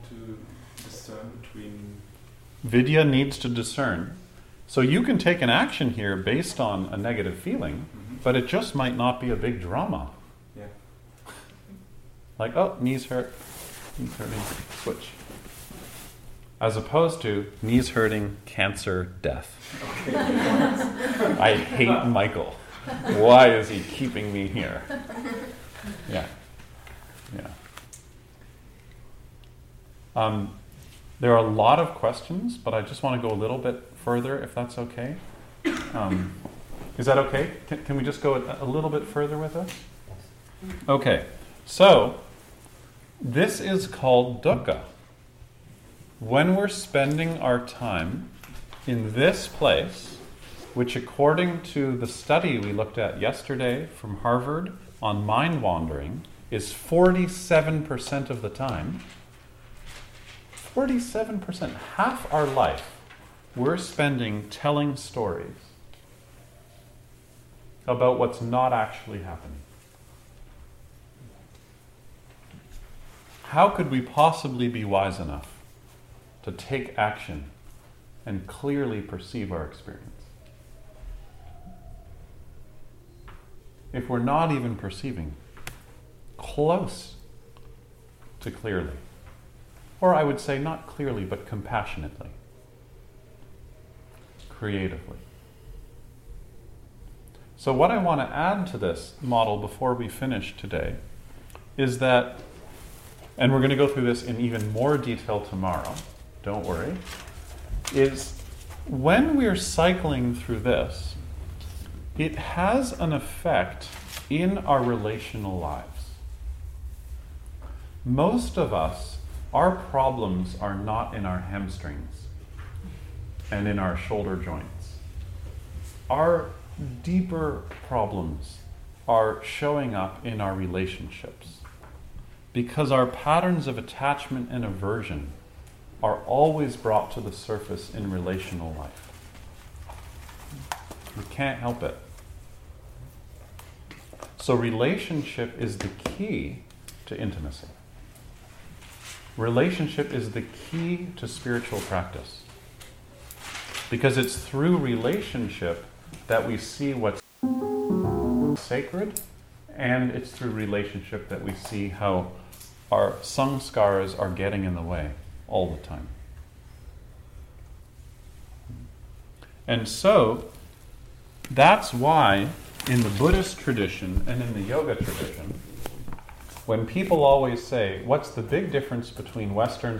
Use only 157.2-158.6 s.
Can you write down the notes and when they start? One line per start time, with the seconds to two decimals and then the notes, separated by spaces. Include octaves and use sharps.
157.43 C4
157.61 G#4
157.90 F#3
158.03 C#2
158.23 B2
158.41 D3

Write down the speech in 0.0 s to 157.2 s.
to discern between. Vidya needs to discern. So you can take an action here based on a negative feeling, Mhm. but it just might not be a big drama. Yeah. Like, oh, knees hurt, knees hurting, switch. As opposed to knees hurting, cancer, death. I hate Michael. Why is he keeping me here? Yeah. Yeah. Um, there are a lot of questions, but I just want to go a little bit further, if that's okay. Um, is that okay? Can, can we just go a, a little bit further with this? Okay. So, this is called dukkha. When we're spending our time in this place, which, according to the study we looked at yesterday from Harvard on mind wandering, is 47% of the time. 47%, half our life, we're spending telling stories about what's not actually happening. How could we possibly be wise enough to take action and clearly perceive our experience. If we're not even perceiving close to clearly, or I would say not clearly, but compassionately, creatively. So, what I want to add to this model before we finish today is that, and we're going to go through this in even more detail tomorrow, don't worry, is when we're cycling through this, it has an effect in our relational lives. Most of us, our problems are not in our hamstrings and in our shoulder joints. Our deeper problems are showing up in our relationships because our patterns of attachment and aversion are always brought to the surface in relational life. We can't help it. So, relationship is the key to intimacy. Relationship is the key to spiritual practice. Because it's through relationship that we see what's